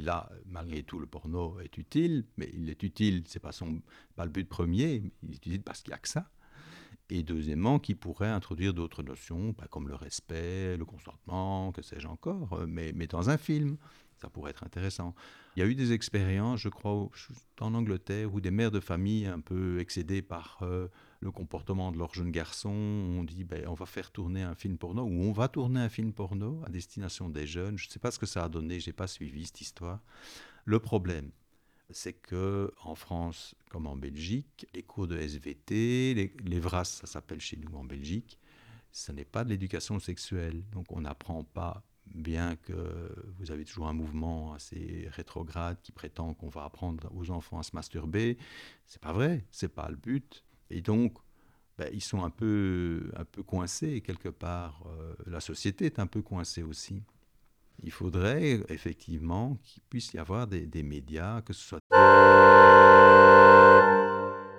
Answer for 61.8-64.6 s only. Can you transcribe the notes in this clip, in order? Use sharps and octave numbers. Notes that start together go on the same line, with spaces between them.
G2 A#4 C5 A5 F#6